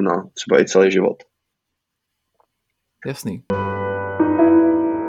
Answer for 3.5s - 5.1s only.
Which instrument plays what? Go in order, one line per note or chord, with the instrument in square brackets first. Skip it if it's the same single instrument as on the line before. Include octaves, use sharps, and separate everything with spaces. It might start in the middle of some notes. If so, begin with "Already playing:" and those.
Already playing: [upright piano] G2 B4
D#4
E4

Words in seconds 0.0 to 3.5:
na třeba i celý život. Jasný,